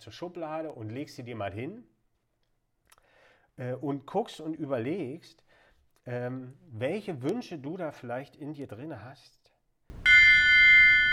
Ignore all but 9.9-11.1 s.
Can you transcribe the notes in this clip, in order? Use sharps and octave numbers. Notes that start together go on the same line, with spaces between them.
F#6 A6 C7 G7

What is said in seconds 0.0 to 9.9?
zur Schublade und legst sie dir mal hin äh, und guckst und überlegst, ähm, welche Wünsche du da vielleicht in dir drin hast,